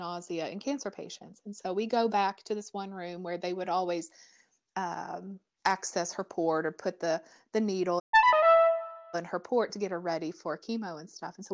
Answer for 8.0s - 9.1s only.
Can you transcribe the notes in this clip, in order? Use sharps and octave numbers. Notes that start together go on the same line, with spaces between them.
A5
B5
D#5
E5